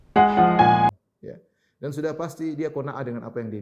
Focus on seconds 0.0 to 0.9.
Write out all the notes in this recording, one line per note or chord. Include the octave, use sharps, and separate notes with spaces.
G#3 F#5
F3 F#5
A#2 G#5